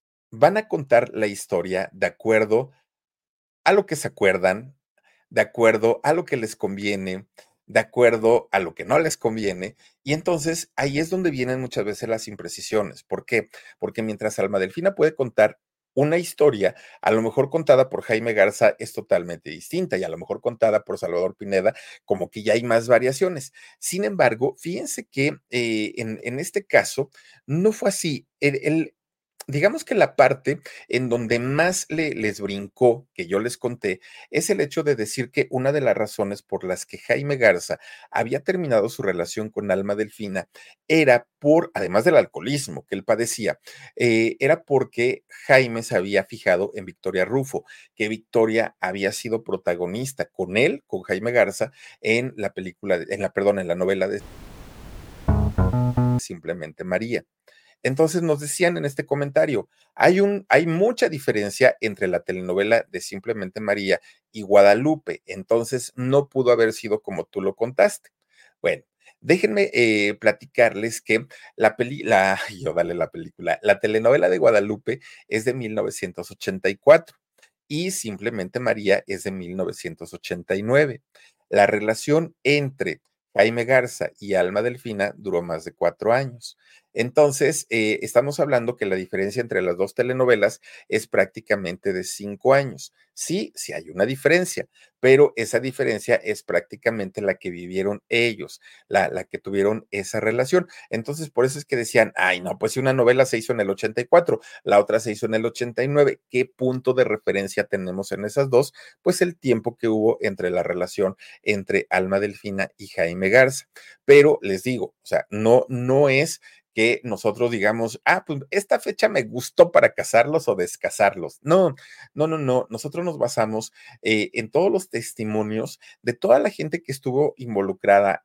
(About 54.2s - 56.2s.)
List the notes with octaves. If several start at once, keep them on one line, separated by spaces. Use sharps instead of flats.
D2 G#2
A#1 F#2
B2
B2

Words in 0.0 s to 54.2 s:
van a contar la historia de acuerdo a lo que se acuerdan, de acuerdo a lo que les conviene, de acuerdo a lo que no les conviene. Y entonces ahí es donde vienen muchas veces las imprecisiones. ¿Por qué? Porque mientras Alma Delfina puede contar una historia, a lo mejor contada por Jaime Garza es totalmente distinta y a lo mejor contada por Salvador Pineda, como que ya hay más variaciones. Sin embargo, fíjense que eh, en, este caso no fue así. el, digamos que la parte en donde más le, les brincó, que yo les conté, es el hecho de decir que una de las razones por las que Jaime Garza había terminado su relación con Alma Delfina era por, además del alcoholismo que él padecía, eh, era porque Jaime se había fijado en Victoria Rufo, que Victoria había sido protagonista con él, con Jaime Garza, en la película, en la, perdón, en la novela de